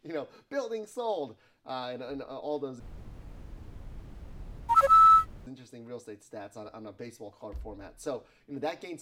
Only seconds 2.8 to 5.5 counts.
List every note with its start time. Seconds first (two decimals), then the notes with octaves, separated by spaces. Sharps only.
4.69 A#5
4.76 E6
4.82 C#5
4.89 E6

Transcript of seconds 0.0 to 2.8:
you know, building sold, uh, and, and, all those